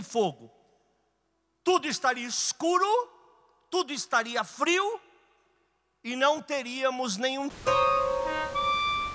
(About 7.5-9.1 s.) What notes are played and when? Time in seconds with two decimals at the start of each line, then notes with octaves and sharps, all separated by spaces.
7.67 C5 C#5 A#5 D#6
8.26 D#4
8.55 D6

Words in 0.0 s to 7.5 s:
fogo? Tudo estaria escuro, tudo estaria frio, e não teríamos nenhum